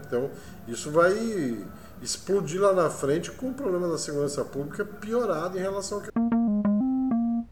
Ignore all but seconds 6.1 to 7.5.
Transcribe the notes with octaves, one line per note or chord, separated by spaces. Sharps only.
A#3
A#3
G#3
G#3
C4
A#3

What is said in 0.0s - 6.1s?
Então, isso vai explodir lá na frente com o problema da segurança pública piorado em relação ao que